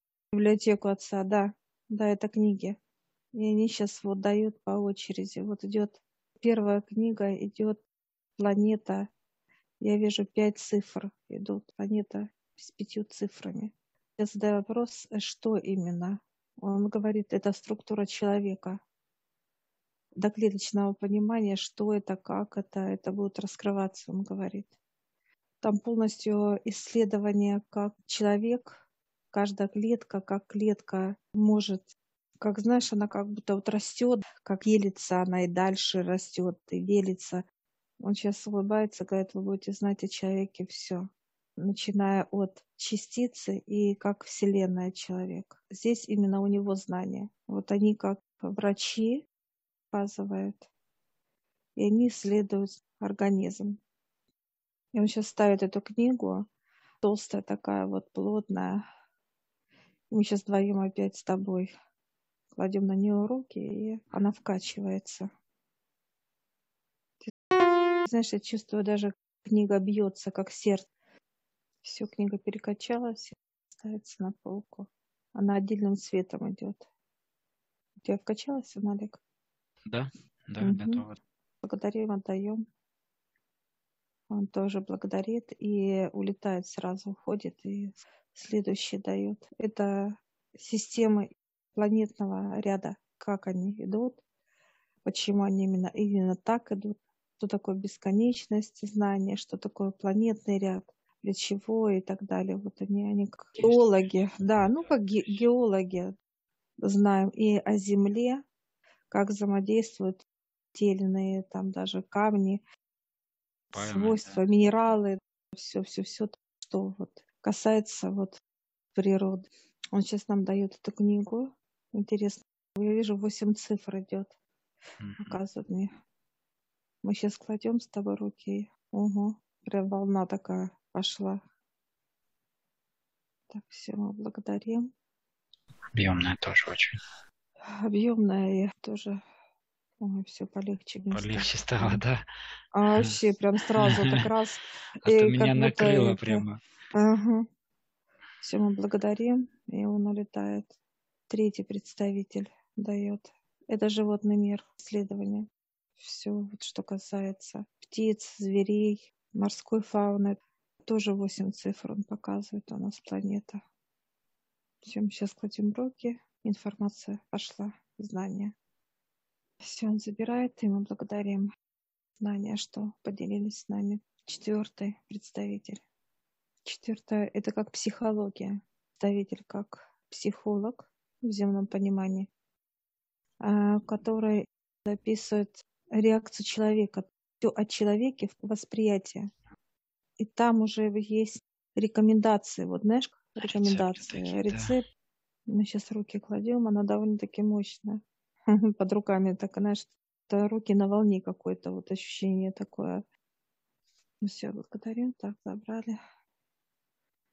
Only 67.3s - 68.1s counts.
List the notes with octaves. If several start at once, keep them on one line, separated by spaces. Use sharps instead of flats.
F#4
F4